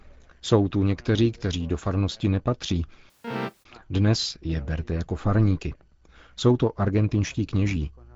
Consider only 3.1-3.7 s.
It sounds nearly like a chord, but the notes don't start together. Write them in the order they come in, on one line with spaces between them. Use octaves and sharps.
A#3 A3 C3 E4 G3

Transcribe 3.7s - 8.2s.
Dnes je berte jako farníky. Jsou to argentinští kněží.